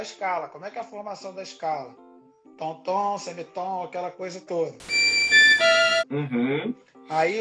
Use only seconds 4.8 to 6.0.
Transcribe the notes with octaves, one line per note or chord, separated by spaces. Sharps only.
D7
A6 D7
E5 F6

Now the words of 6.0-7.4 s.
Uhum. Aí